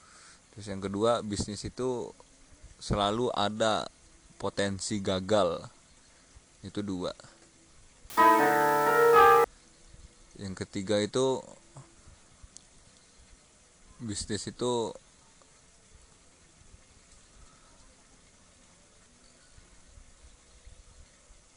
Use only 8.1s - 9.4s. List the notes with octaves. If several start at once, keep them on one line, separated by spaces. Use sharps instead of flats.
A3 D#4 E4
D3
A#4
G4 G#4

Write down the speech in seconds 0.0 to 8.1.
Terus yang kedua bisnis itu selalu ada potensi gagal. Itu dua.